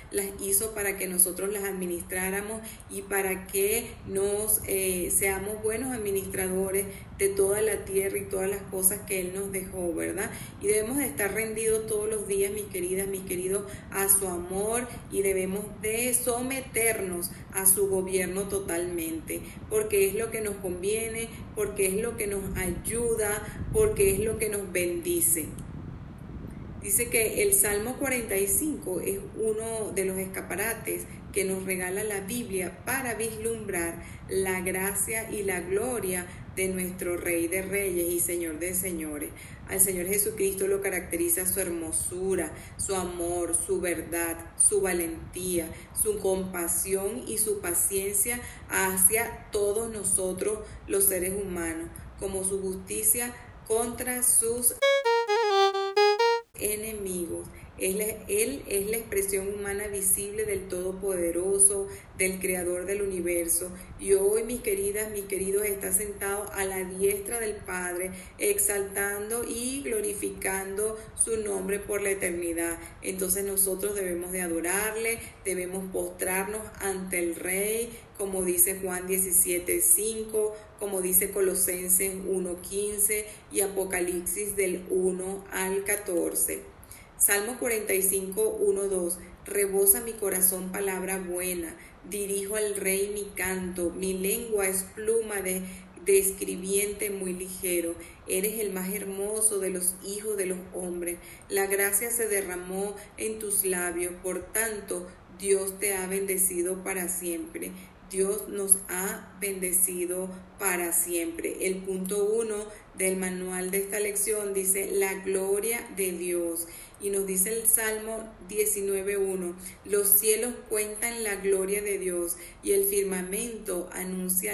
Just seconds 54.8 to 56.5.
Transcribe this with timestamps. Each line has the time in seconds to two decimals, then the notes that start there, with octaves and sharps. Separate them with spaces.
54.82 C#5
55.05 A#4
55.28 G#4
55.36 A#4
55.43 G#4
55.51 G4
55.74 G4
55.97 G#4
56.19 A#4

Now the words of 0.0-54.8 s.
las hizo para que nosotros las administráramos y para que nos eh, seamos buenos administradores de toda la tierra y todas las cosas que Él nos dejó, ¿verdad? Y debemos de estar rendidos todos los días, mis queridas, mis queridos, a su amor y debemos de someternos a su gobierno totalmente, porque es lo que nos conviene, porque es lo que nos ayuda, porque es lo que nos bendice. Dice que el Salmo 45 es uno de los escaparates que nos regala la Biblia para vislumbrar la gracia y la gloria de nuestro Rey de Reyes y Señor de Señores. Al Señor Jesucristo lo caracteriza su hermosura, su amor, su verdad, su valentía, su compasión y su paciencia hacia todos nosotros los seres humanos, como su justicia contra sus